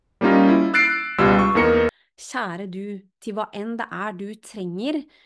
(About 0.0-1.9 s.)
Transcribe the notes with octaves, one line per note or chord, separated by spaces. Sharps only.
G3 A#3 C#4 D#4 F4
E4
E6 F#6 A6 C7 D7
C#2 B2 G3 F4 E6
C#6
E2 A#3 D#4 A#4 C#7